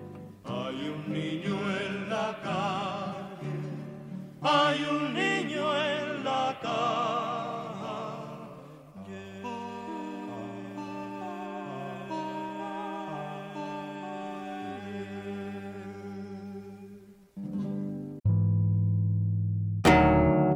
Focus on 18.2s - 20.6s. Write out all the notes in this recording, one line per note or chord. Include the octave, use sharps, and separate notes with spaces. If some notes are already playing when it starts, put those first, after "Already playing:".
G#2 E3
D#1 D2 D#3 F#3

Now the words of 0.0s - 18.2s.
hay un niño en la calle, hay un niño en la calle.